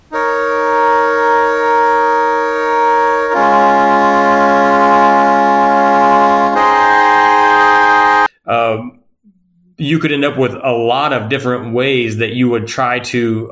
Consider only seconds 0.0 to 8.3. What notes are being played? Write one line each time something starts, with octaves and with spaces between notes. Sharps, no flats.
D#4 A#4 C#5
G#3 C#4 F4
D#4 G#4 C5 D#5 G5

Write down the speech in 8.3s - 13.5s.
Um, you could end up with a lot of different ways that you would try to